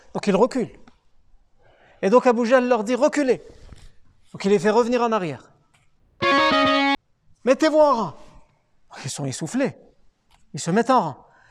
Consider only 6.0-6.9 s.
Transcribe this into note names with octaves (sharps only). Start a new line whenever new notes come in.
F4 C#5
C#4
D#4
C#4 D#5
C#4